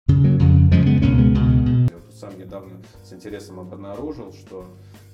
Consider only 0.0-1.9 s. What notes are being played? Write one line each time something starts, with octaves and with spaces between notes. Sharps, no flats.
F#2 C#3
F#3 A#3
F2 C#3
F#2 C#3 F3 G#3
G#3 B3
C#2 B2 A#3 C#4
G#3 B3
C#2 B2
B2